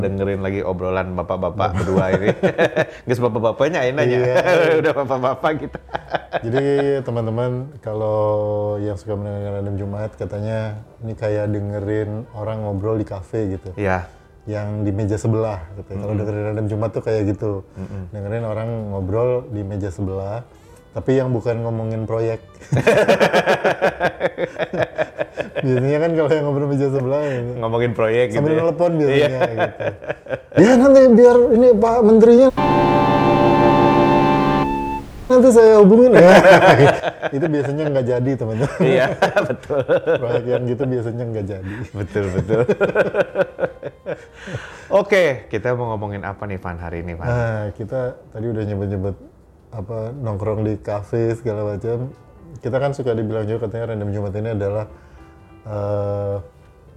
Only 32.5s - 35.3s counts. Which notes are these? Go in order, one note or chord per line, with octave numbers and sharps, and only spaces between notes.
C#2 A#2 D3 G3 C4 A5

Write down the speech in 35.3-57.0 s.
nanti saya hubungin ya. itu biasanya nggak jadi teman-teman. Iya, betul. Proyek yang gitu biasanya nggak jadi. Betul, betul. Oke, kita mau ngomongin apa nih Van hari ini, Van? Nah kita tadi udah nyebut-nyebut apa nongkrong di kafe segala macam. Kita kan suka dibilang juga katanya Random Jumat ini adalah eh,